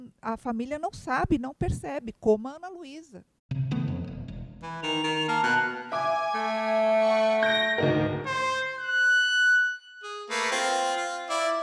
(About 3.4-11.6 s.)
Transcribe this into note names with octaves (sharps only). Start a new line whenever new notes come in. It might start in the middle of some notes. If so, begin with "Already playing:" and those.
C3
C#3 E3 A3 B3
F2
E1
E1
E3
D#3 F7
D#3
A#3 A5 F6
B2 F#6
E5 G#5 D6
A3
F#5 C#6
G6 A#6 D7
D2 G#2 D#4 A#4
C5
F#6
G#4
A3 A#3 B4
C4 F4
F4
E4 D5